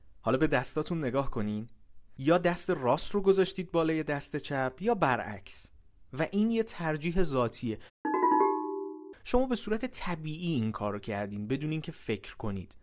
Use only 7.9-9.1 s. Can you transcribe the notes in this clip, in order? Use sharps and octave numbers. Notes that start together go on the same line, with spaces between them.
D#4
F#4
F4
D#4
G4